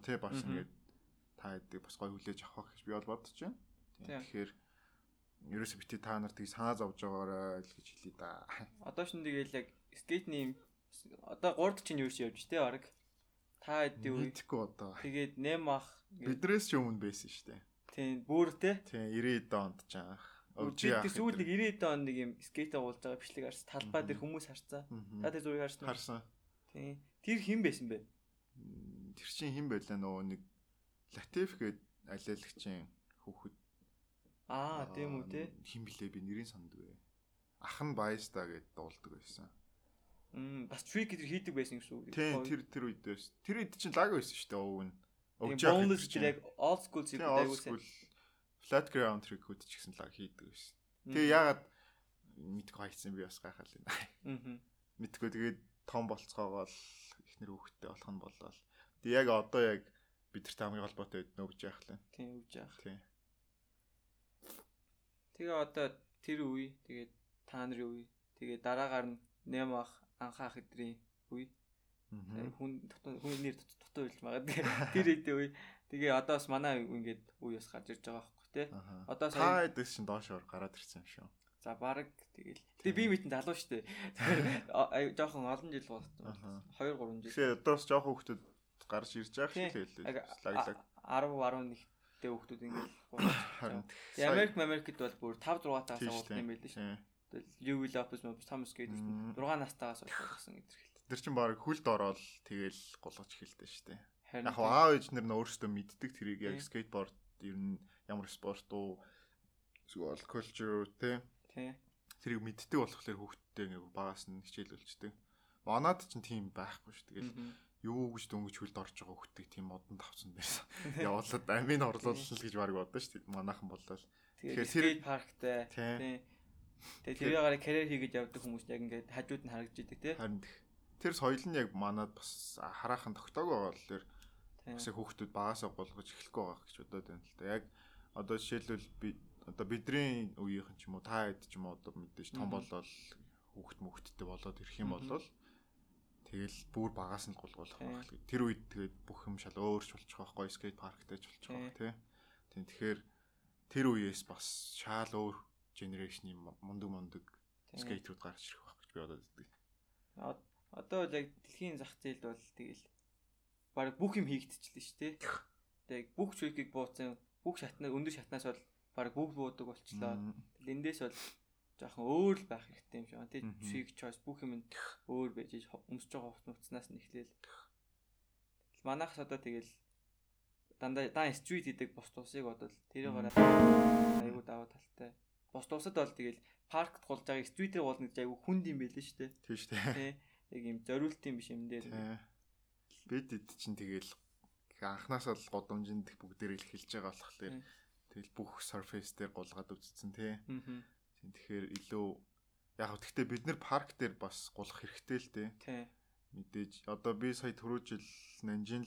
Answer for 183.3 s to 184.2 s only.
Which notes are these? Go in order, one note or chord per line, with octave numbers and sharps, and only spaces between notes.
C3 D#3 G#3 A3
A#3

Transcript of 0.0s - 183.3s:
тий бас ингээд та хэдийг бас гой хүлээж авах гэж би бол бодож байна. Тэгэхээр ерөөсө бити та нар тийг санаа зовж байгаарай л гэж хэлээ да. Одоо шин тэгэл яг скейтний одоо 3 чинь юу ч явж тэ баг. Та хэдий үе. Мэдхгүй одоо. Тэгээд 8 ах бидрээс ч өмнө байсан шүү дээ. Тийм бүр тэ. Тийм 90 онд ч анх. Яах. Сүүл нэг 90 он нэг юм скейт уулж байгаа бичлэг харсан. Талбай дээр хүмүүс харцаа. Та тэр зургийг харсан уу? Харсан. Тийм. Тэр хэн байсан бэ? Тэр чинь хэн байлаа нөгөө нэг Латиф гээд алиалагчийн хүүхэд. Аа, тийм үү те. Хэн блэ би нэрийг санддаг. Ах нь Баяста гээд дуулдаг байсан. Мм бас trick гэдэг хийдэг байсан гэсэн үг. Тийм тэр тэр үед байсан. Тэр үед чинь лаг байсан шүү дээ өвөө нь. Өгч яах юм. Тэр яг old school зэрэг айгуусан. Flat ground trick-үүд ч гэсэн лаг хийдэг байсан. Тэгээ яагаад мэдгүй хайцсан би бас гайхал юм. Аа. Мэдгүй тэгээд том болцоогоо л ихнэр хөвгттэй болох нь болоо. Тэгээ яг одоо яг бидэрт хамгийн холбоотой үед нөгж яах лээ. Тийм өгж яах. Тийм. Тэгээ одоо тэр үе тэгээд та нарын үе тэгээ дараагаар нь нэм ах анхаах эдрийн үе. Хүн хүн нэр дутуу хэлж магадгүй. Тэр хэдийн үе. Тэгээ одоо бас манай ингээд үе бас гарч ирж байгаа байхгүй тий. Одоо та дэс шин доошоор гараад ирсэн юм шүү. За баг тэгэл. Тэгээ би мэдэн залуу штэ. Тэгэхээр жоохон олон жил болсон. 2 3 жил. Тэгээ одоо бас жоохон хүмүүс гарч ирж байгаа шүү хэлээ. Лаглаг 10 11 тэй хүмүүс ингээд гурван. Америк Америкт бол бүр 5 6 таас уулсан юм байл шүү. Тэгэл Юви Лопес мөн Томас гээд 6 настайгаас болсон гэдэг хэлдэг. Тэр чинь баг хүлд ороод тэгэл голгож эхэлдэг шүү дээ. Яг аав ээж нар нь өөрсдөө мэддэг тэрийг яг скейтборд ер нь ямар спорт уу эсвэл culture те. Тэрийг мэддэг болохоор хүүхдтэй ингээ багаас нь хичээлүүлждэг. Манад ч тийм байхгүй шүү. Тэгэл юу гэж дөнгөж хөлд орж байгаа хүүхдийг тийм модон тавцсан байсан. Явуулаад амийн орлуулсан л гэж баг бодсон шүү дээ. Манайхан боллоо. Тэгэхээр скейт парктай тийм Тэгээ тэрийгээр карьер хийгээд явдаг хүмүүс яг ингээд хажууд нь харагдж идэг тий. Харин тэр соёл нь яг манад бас хараахан тогтоог байгаа л тэр бас хүүхдүүд багасаа голгож эхлэхгүй байгаа гэж бодоод байна л да. Яг одоо жишээлбэл би одоо бидний үеийнхэн ч юм уу та хэд ч юм уу одоо мэдээж том болол хүүхд мөхтдтэй болоод ирэх юм бол Тэгэл бүр багаас нь гулгуулах байх. Тэр үед тэгээд бүх юм шал өөрч болчих واخгүй скейт парктэйч болчих واخ тий. Тийм тэгэхээр тэр үеэс бас шал өөр генерашны мундаг мундаг скейтрүүд гарч ирэх байх гэж би бодоод байдаг. Одоо л яг дэлхийн зах зээлд бол тэгэл баг бүх юм хийгдчихлээ шүү дээ. Тэг бүх чуйкийг бууцсан бүх шатнаас өндөр шатнаас бол баг бүгд буудаг болчлоо. Эндээс бол жоохон өөр л байх хэрэгтэй юм шиг байна. Тэг чийг choice бүх юм өөр байж өмсөж байгаа хувц нуцнаас нь эхлээл. Манайхс одоо тэгэл дандаа дан стрит гэдэг бус тусыг бодвол тэрийгээр